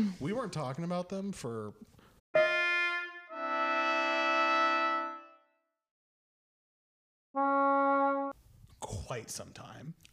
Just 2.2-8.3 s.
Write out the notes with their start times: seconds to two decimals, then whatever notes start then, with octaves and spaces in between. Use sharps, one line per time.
2.35 F4 D#5
3.30 C4 D4 E4 E5
7.36 C#4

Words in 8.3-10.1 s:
quite some time,